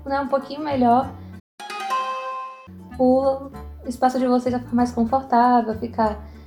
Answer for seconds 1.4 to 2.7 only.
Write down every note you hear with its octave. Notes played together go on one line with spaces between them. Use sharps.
G#5
G#4
G5
C5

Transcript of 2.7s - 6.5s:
o espaço de vocês vai ficar mais confortável, ficar